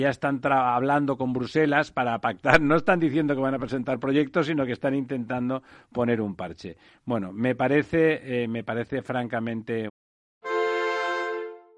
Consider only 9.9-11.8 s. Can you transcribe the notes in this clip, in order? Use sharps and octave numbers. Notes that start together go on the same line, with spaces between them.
F4 A4 C5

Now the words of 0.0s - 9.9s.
ya están hablando con Bruselas para pactar. No están diciendo que van a presentar proyectos, sino que están intentando poner un parche. Bueno, me parece, eh, me parece francamente